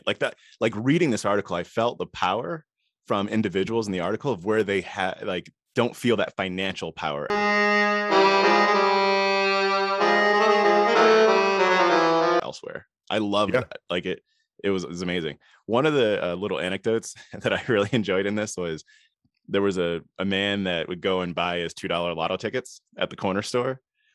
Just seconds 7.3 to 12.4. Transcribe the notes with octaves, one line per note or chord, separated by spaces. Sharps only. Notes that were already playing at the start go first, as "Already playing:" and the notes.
Already playing: G#3
E3 G3
F3 G#3
G#3
G3
F3 G#3
G#3
A3
G#3
F3 G#3
A#3
E3 F#3 A3
G3
F#3
F#3
F3
E3
F3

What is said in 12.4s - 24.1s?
elsewhere. I love Yeah. that. Like it it was, it was amazing. One of the uh, little anecdotes that I really enjoyed in this was there was a, a man that would go and buy his $2 lotto tickets at the corner store